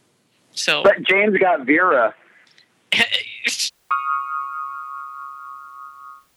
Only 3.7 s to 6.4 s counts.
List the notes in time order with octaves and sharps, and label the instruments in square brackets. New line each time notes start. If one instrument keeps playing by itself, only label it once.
[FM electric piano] C#6 D#6 F6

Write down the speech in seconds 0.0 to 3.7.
So But Jayne's got Vera.